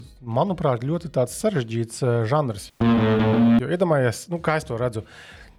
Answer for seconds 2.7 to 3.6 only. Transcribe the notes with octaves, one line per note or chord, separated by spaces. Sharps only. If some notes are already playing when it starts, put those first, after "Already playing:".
A#2
A2
A2
A#2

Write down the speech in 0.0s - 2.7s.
manuprāt, ļoti sarežģīts uh, žanrs.